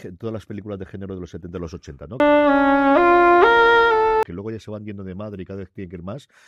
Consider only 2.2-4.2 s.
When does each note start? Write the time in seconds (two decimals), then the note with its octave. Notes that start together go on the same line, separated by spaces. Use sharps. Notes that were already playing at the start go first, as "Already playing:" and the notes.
Already playing: D4
2.48 C#4
2.96 F4
3.43 A#4
3.91 A4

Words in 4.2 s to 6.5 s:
Que luego ya se van yendo de madre y cada vez tienen que ir más,